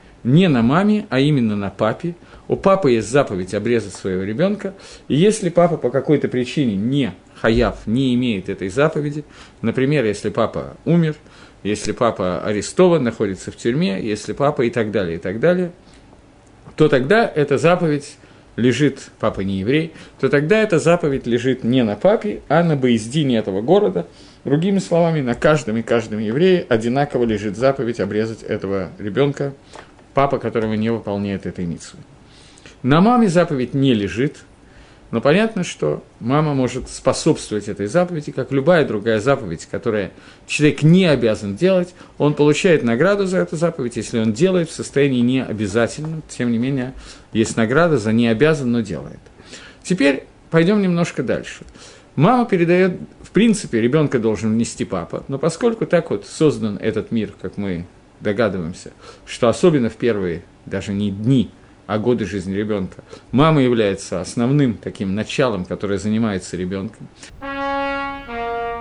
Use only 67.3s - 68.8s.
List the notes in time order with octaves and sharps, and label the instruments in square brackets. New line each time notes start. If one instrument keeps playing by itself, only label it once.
[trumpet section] C#4
A#3